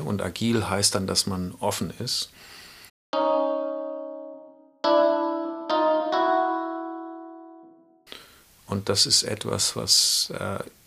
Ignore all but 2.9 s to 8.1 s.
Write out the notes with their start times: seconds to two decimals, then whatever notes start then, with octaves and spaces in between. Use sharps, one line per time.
3.13 C#4 D#4
4.84 D4 E4
5.70 D#4 F4
6.12 E4 F#4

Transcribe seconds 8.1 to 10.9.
Und das ist etwas, was äh,